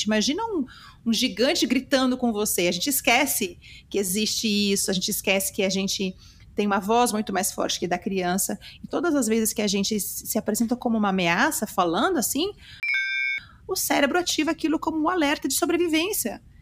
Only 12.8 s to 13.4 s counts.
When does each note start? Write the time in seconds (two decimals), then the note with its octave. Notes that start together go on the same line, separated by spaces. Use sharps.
12.83 D7
12.89 C#7
12.94 G6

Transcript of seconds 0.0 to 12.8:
Imagina um, um gigante gritando com você. A gente esquece que existe isso, a gente esquece que a gente tem uma voz muito mais forte que da criança. E todas as vezes que a gente se apresenta como uma ameaça, falando assim,